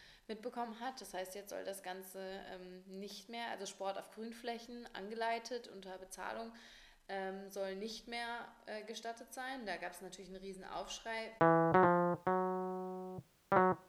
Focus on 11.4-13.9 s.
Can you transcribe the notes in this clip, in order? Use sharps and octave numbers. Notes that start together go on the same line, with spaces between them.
E3
F#3
F3
F#3
G3
F#3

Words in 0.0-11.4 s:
mitbekommen hat. Das heißt, jetzt soll das Ganze ähm, nicht mehr, also Sport auf Grünflächen angeleitet unter Bezahlung, ähm, soll nicht mehr äh, gestattet sein. Da gab es natürlich einen riesen Aufschrei.